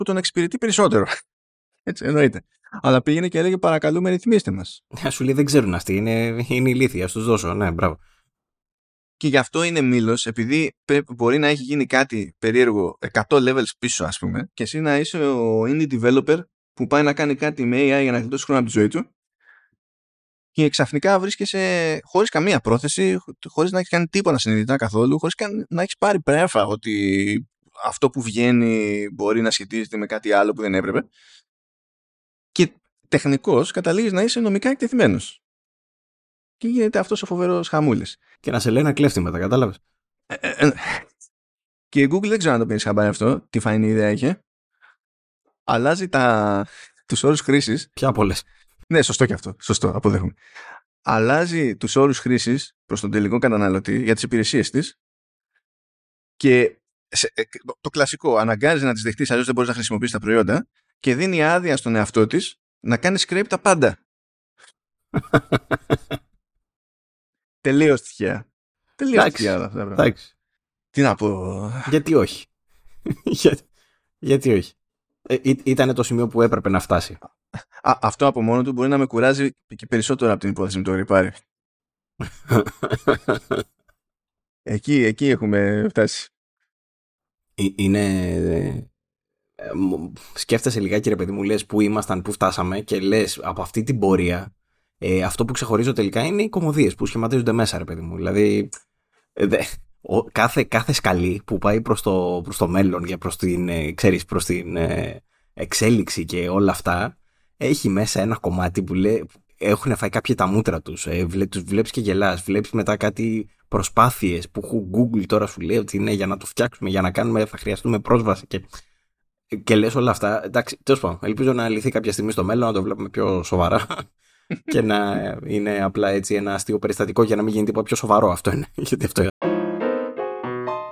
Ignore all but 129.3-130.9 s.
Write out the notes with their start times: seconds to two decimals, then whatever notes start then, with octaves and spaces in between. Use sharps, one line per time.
129.42 G#2 F3 D#4 E4 C5 C#5
129.80 B3 C4 D#4 A4 A#4 C5
130.17 F#4 G#4 C5
130.43 B2
130.67 D#5 A5 C6